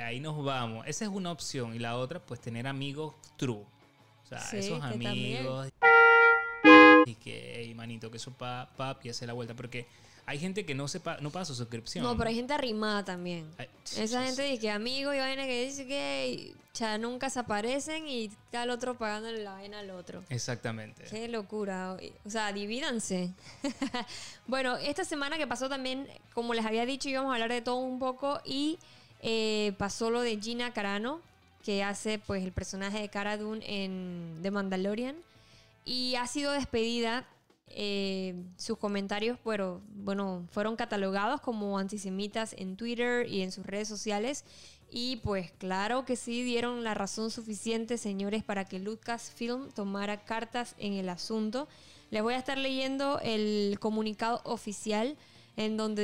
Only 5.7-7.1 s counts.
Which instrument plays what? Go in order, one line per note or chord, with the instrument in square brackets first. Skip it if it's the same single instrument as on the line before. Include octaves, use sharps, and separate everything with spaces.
[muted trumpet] A#4 [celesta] G5 B6
[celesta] D#4 B4 C6 [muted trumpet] G#4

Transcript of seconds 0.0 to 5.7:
ahí nos vamos. Esa es una opción. Y la otra, pues tener amigos true. O sea, Sí, esos que amigos